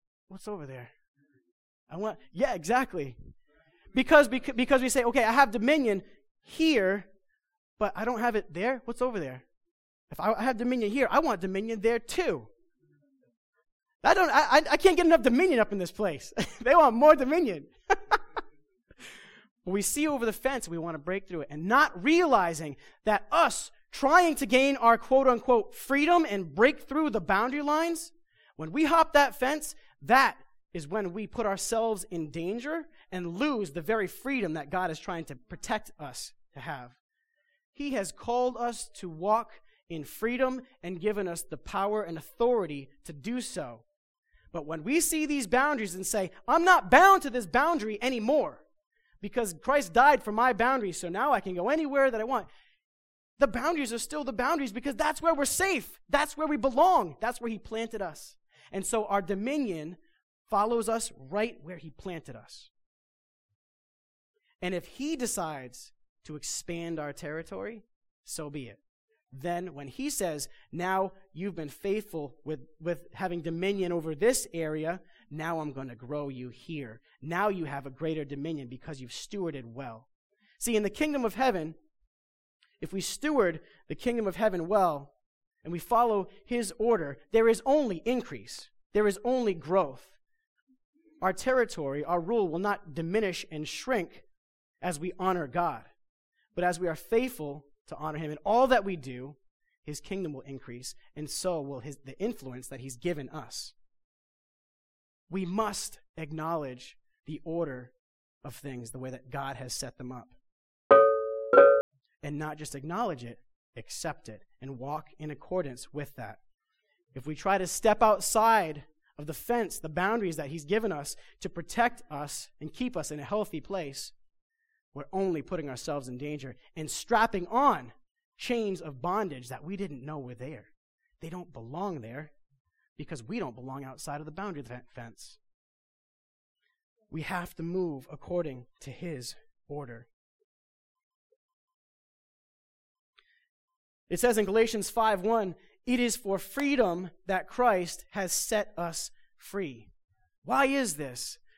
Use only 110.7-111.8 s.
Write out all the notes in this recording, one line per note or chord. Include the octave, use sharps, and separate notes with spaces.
A4 C#5
B4
A4 C#5